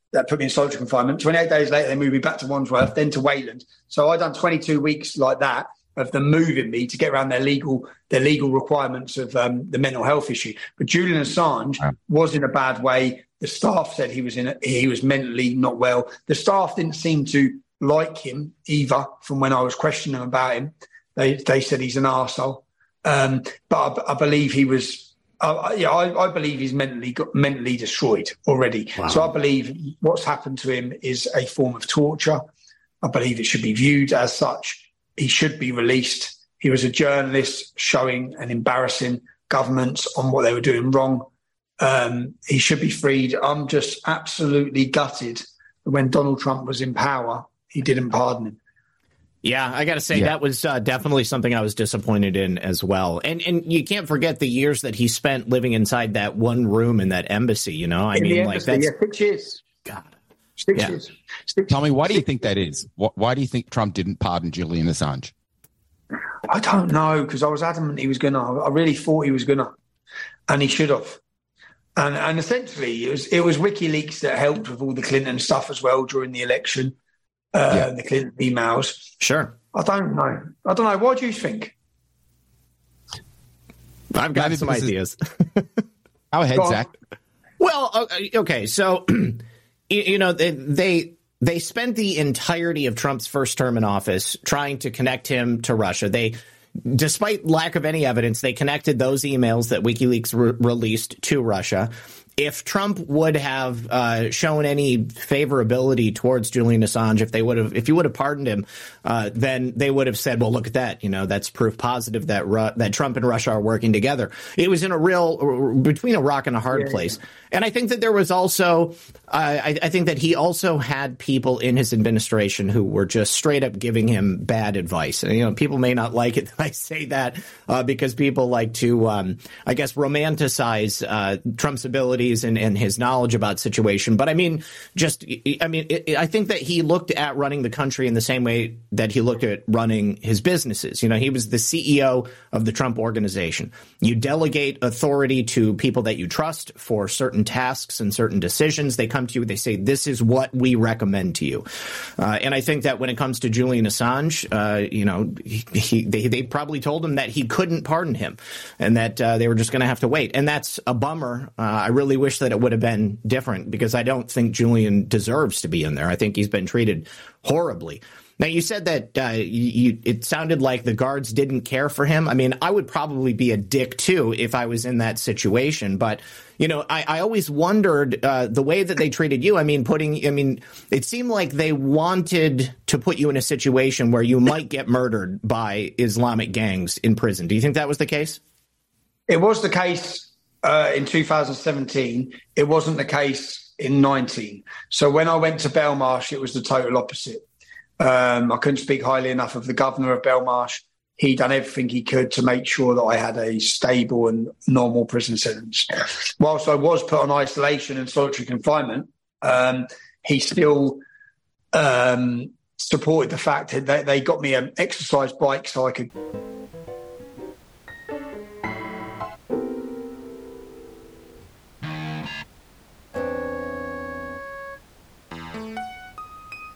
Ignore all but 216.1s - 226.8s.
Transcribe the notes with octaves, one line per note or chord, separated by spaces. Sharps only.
D#4 F4 A#4 B4 D5 F#5
G#3 C4 A4 B4 C5 D#5
E3
F4 B4 D5 F#5
C#4
C#4 D#4 F#4 G4 C5 D5
A#6
C#4 D4 A4
G#3
B1 A2 B5 E6 B6 C7
E5 F#5 G#5 C6 E6
B3 C4 E4 G4 A4 A#4
D#2
D2 A#5
E2 C4 D4 C#5
E2
A3
F#5
D#6
D#7